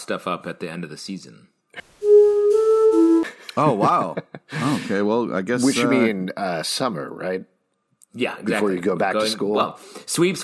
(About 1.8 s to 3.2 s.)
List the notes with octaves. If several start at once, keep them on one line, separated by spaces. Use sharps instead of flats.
G#4
A4
E4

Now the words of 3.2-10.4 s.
oh, wow. okay. Well, I guess. Which you uh, mean uh, summer, right? Yeah, exactly. Before you go back to school? Well, sweeps